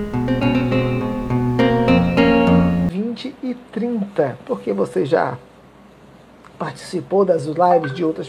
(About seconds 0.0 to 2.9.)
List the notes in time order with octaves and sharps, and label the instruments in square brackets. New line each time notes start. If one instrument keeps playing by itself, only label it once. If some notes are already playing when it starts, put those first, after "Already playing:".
Already playing: [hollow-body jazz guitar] G#3
B2
C4
B2 C#4
C4
G#3 C4
B2
B2
A#3 C4
F2 C4
A#3 C#4
F2